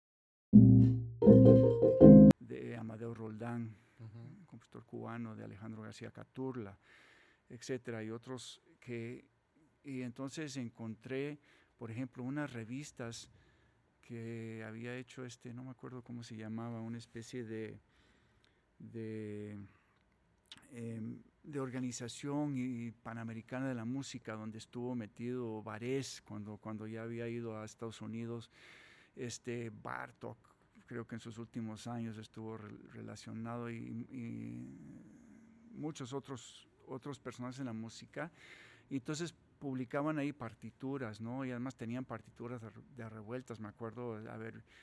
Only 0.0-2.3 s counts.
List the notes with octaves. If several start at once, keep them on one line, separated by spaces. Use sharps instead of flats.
C2 A#2
A#4
C2 A#2 C5
C5
A#4
C5
C#2 C3 D#3 C5